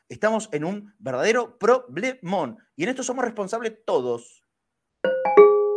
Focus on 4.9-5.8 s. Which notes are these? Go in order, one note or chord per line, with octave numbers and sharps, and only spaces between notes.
C5
G#5
G#4